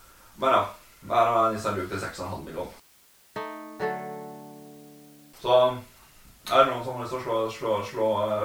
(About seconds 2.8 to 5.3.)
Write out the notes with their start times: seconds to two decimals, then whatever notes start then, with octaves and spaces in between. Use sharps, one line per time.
3.36 A3 D#4
3.80 D3 F#3 A3 A4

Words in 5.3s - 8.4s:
Så er det noen som har lyst til å slå, slå, slå,